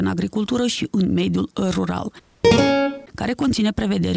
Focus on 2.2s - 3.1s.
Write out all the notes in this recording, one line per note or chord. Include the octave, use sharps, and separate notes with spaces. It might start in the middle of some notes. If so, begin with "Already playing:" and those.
A#4
A#3
C#4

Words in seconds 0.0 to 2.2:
în agricultură și în mediul rural,